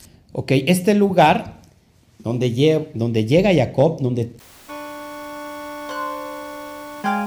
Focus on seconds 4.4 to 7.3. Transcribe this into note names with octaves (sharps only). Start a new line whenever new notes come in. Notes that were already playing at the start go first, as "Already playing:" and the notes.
D4 B4 C#6
C5 F#6
G#3 D5 F5 G5 G#5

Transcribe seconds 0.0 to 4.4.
Ok, este lugar donde, donde llega Jacob, donde,